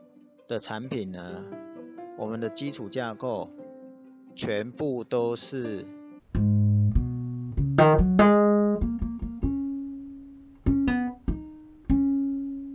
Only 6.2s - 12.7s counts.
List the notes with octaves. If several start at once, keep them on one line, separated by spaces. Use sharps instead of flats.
G#2
B2
C#3
D#3
F#3
G#3
A#3
A#3
A#3
C#4
C#4
B3
D#4
C#4